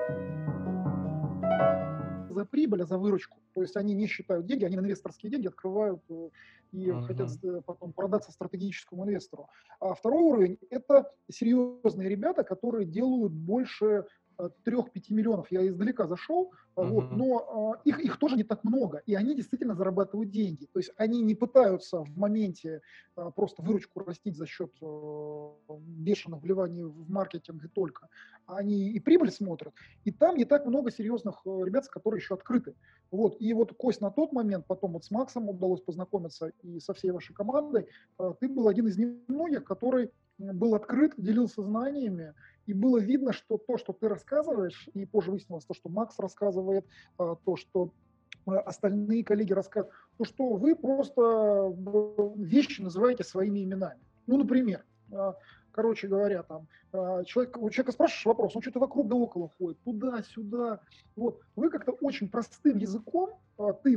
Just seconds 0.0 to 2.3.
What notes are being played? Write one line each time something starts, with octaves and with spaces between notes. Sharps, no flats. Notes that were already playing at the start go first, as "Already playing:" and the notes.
Already playing: B4 D#5
F#2
D#3
F#2
F#3
F#2
D#3
F#2
F#3 E5
F#5
F#2 C#5 E5
D#3
F#2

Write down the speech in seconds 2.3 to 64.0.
за прибыль, а за выручку. То есть они не считают деньги, они инвесторские деньги открывают э, и uh-huh. хотят потом продаться стратегическому инвестору. А второй уровень– это серьезные ребята, которые делают больше 3-5 миллионов. Я издалека зашел, uh-huh. вот, но э, их, их тоже не так много, и они действительно зарабатывают деньги. То есть они не пытаются в моменте э, просто выручку растить за счет э, бешеных вливаний в маркетинг и только. Они и прибыль смотрят, и там не так много серьезных э, ребят, которые еще открыты. Вот. И вот, Кость, на тот момент, потом вот с Максом удалось познакомиться и со всей вашей командой, э, ты был один из немногих, который был открыт, делился знаниями, и было видно, что то, что ты рассказываешь, и позже выяснилось то, что Макс рассказывает, а, то, что а, остальные коллеги рассказывают, то, что вы просто вещи называете своими именами. Ну, например, а, короче говоря, там, человек, у человека спрашиваешь вопрос, он что-то вокруг да около ходит, туда-сюда. Вот. Вы как-то очень простым языком, ты